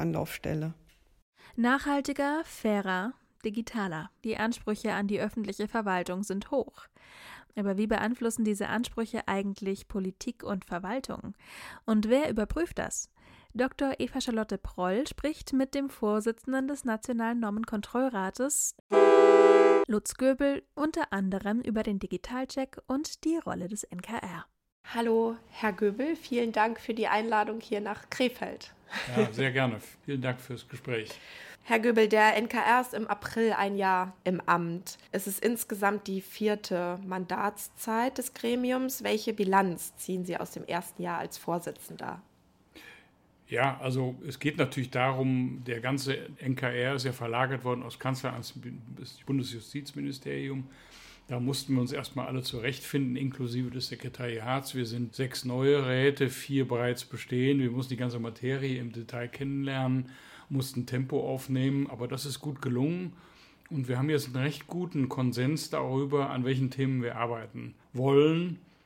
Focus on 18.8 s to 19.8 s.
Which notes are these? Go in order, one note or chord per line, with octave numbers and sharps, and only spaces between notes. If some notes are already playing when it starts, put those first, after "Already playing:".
G#3 E4 G4 B4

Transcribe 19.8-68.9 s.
Lutz Göbel, unter anderem über den Digitalcheck und die Rolle des NKR. Hallo, Herr Göbel, vielen Dank für die Einladung hier nach Krefeld. Ja, sehr gerne. Vielen Dank fürs Gespräch. Herr Göbel, der NKR ist im April ein Jahr im Amt. Es ist insgesamt die vierte Mandatszeit des Gremiums. Welche Bilanz ziehen Sie aus dem ersten Jahr als Vorsitzender? Ja, also es geht natürlich darum, der ganze NKR ist ja verlagert worden aus Kanzleramt ins Bundesjustizministerium. Da mussten wir uns erstmal alle zurechtfinden, inklusive des Sekretariats. Wir sind sechs neue Räte, vier bereits bestehen. Wir mussten die ganze Materie im Detail kennenlernen, mussten Tempo aufnehmen, aber das ist gut gelungen. Und wir haben jetzt einen recht guten Konsens darüber, an welchen Themen wir arbeiten wollen.